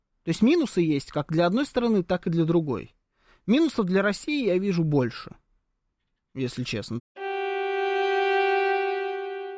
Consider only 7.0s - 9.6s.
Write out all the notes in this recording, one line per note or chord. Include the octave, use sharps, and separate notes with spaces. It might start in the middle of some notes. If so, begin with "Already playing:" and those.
F#4 G4